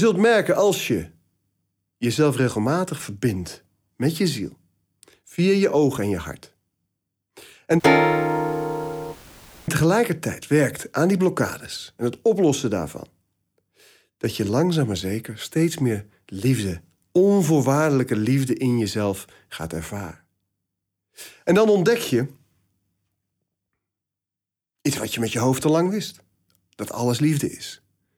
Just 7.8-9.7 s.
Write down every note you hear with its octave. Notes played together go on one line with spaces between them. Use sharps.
D#3 C#4 F4 A4 A#4